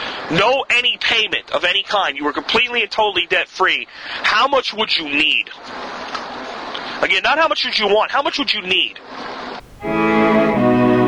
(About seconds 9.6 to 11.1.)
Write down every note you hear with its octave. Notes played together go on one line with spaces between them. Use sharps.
E3 A3 C#4 E4 G#4
B2 G#3 B3 D#4 F#4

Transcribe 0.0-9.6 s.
no any payment of any kind, you were completely and totally debt free, how much would you need? Again, not how much would you want, how much would you need?